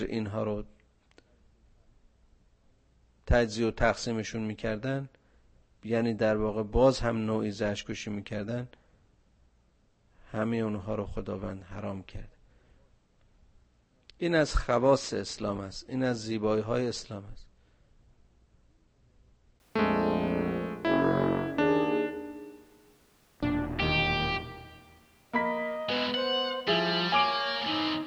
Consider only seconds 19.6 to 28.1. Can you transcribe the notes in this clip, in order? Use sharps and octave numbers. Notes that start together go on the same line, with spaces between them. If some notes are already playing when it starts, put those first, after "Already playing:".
A#1 F2 G#3 A3
F#1 E4
D#2 D4 G#4
E1 A#2 D4
D#2 D#3 G4
A#3 D#5 B5 B6
G#3 B3 E4
C5 F#5
F3 G3 E4 G#4
A#3 C#5 G#5 D6 D7
E3 C4 D#4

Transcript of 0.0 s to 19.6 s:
اینها رو تجزیه و تقسیمشون می‌کردن یعنی در واقع باز هم نوعی زشکشی می‌کردن همه اونها رو خداوند حرام کرد. این از خواص اسلام است. این از زیبایی های اسلام است.